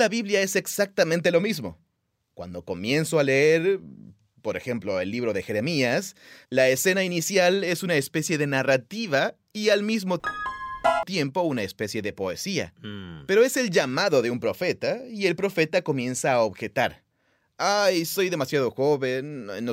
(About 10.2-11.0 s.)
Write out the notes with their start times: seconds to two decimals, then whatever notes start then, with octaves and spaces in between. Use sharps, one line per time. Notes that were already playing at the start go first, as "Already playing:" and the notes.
10.24 D#6 G#6
10.46 C6
10.84 E5 F5 G#5 B5 C6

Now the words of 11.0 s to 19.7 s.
tiempo una especie de poesía. Mm. Pero es el llamado de un profeta y el profeta comienza a objetar. Ay, soy demasiado joven, no